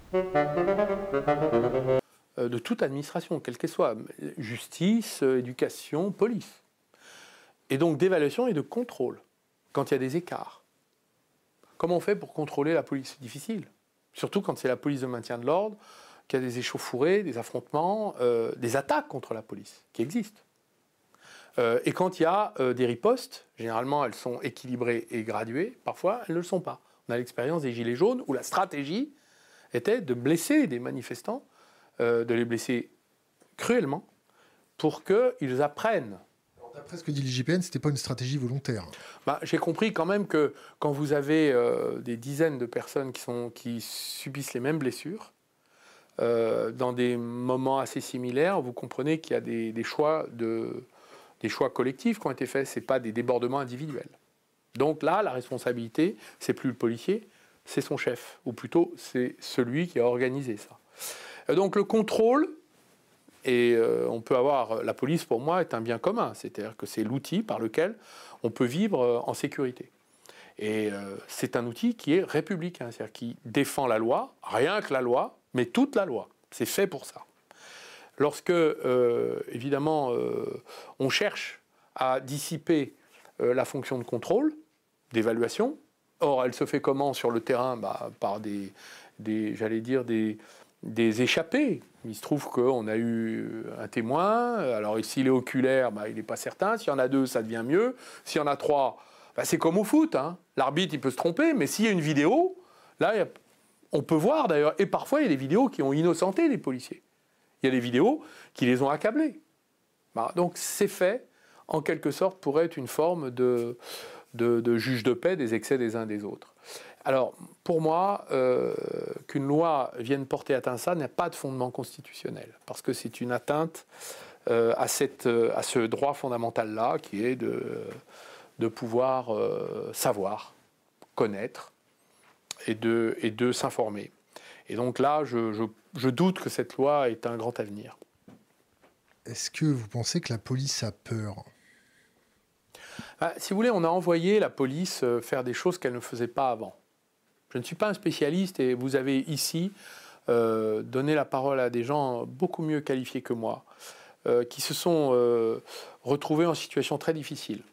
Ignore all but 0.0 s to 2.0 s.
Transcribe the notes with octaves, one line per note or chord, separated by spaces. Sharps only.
F#3
D3
F3
G3
G#3
G3
C#3
D3
D#3
A#2
B2
C3
C3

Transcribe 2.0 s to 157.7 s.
de toute administration, quelle qu'elle soit, justice, euh, éducation, police. Et donc d'évaluation et de contrôle quand il y a des écarts. Comment on fait pour contrôler la police? C'est difficile, surtout quand c'est la police de maintien de l'ordre qu'il y a des échauffourées, des affrontements, euh, des attaques contre la police qui existent. Euh, et quand il y a euh, des ripostes, généralement elles sont équilibrées et graduées, parfois elles ne le sont pas. On a l'expérience des Gilets jaunes où la stratégie était de blesser des manifestants, de les blesser cruellement, pour qu'ils apprennent. D'après ce que dit l'IGPN, ce n'était pas une stratégie volontaire. Bah, J'ai compris quand même que quand vous avez des dizaines de personnes qui, sont, qui subissent les mêmes blessures, euh, dans des moments assez similaires, vous comprenez qu'il y a des, choix de, des choix collectifs qui ont été faits, ce pas des débordements individuels. Donc là, la responsabilité, c'est plus le policier, c'est son chef, ou plutôt c'est celui qui a organisé ça. Euh, donc le contrôle, et euh, on peut avoir, la police pour moi est un bien commun, c'est-à-dire que c'est l'outil par lequel on peut vivre en sécurité. Et c'est un outil qui est républicain, c'est-à-dire qui défend la loi, rien que la loi, mais toute la loi. C'est fait pour ça. Lorsque, euh, évidemment, euh, on cherche à dissiper euh, la fonction de contrôle, d'évaluation, or elle se fait comment sur le terrain? Bah, Par des j'allais dire, des, des échappés. Il se trouve qu'on a eu un témoin, alors s'il est oculaire, bah, il n'est pas certain, s'il y en a deux, ça devient mieux, s'il y en a trois, bah, c'est comme au foot, hein. l'arbitre il peut se tromper, mais s'il y a une vidéo, là on peut voir d'ailleurs, et parfois il y a des vidéos qui ont innocenté les policiers. Il y a des vidéos qui les ont accablés. Bah, donc c'est fait, en quelque sorte, pour être une forme de, juge de paix des excès des uns des autres. Alors, pour moi, euh, qu'une loi vienne porter atteinte à ça n'a pas de fondement constitutionnel, parce que c'est une atteinte euh, à, cette, à ce droit fondamental-là, qui est de, de pouvoir euh, savoir, connaître et de, et de s'informer. Et donc là, je, je, doute que cette loi ait un grand avenir. Est-ce que vous pensez que la police a peur? Bah, Si vous voulez, on a envoyé la police euh, faire des choses qu'elle ne faisait pas avant. Je ne suis pas un spécialiste et vous avez ici euh, donné la parole à des gens beaucoup mieux qualifiés que moi, euh, qui se sont retrouvés en situation très difficile.